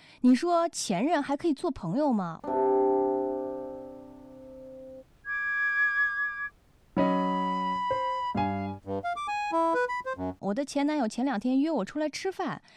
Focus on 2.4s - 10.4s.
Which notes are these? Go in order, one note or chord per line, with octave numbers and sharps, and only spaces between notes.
C3 D4
D6 G#6
F#3 C#4 D#5 B5
C5
G2 F5 G#5
G2
F5
D6
G#5
E4
B4
B5
C5
F#2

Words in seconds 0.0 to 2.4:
你说前任还可以做朋友吗？